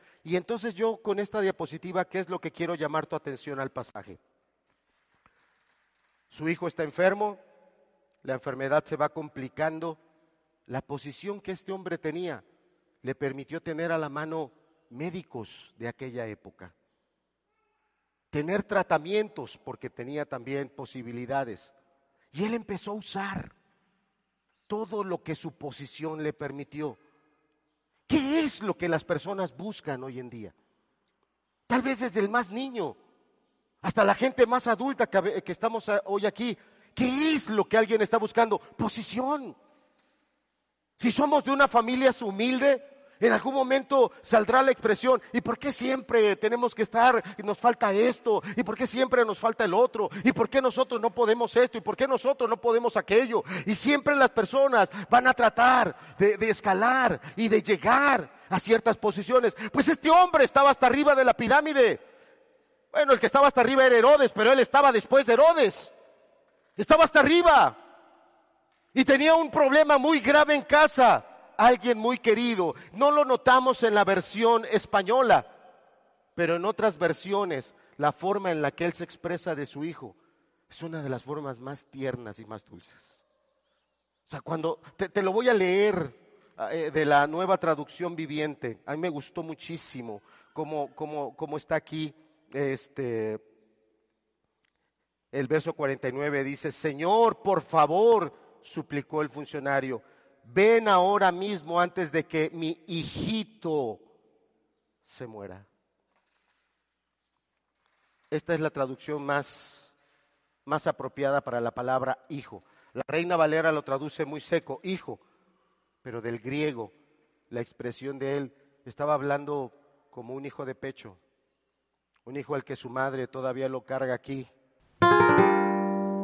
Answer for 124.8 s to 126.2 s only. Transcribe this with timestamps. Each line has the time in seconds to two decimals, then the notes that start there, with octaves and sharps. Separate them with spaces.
125.02 F4
125.11 G#4
125.20 A#4
125.29 D4
125.38 G3